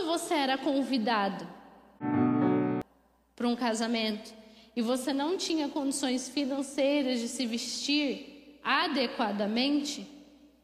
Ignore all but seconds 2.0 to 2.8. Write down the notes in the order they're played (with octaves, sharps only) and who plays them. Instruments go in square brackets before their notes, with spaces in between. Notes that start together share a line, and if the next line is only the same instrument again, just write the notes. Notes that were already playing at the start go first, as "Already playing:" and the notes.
Already playing: [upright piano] B2 F#3 A3 [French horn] D3
[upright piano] B2
F#3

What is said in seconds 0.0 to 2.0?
você era convidado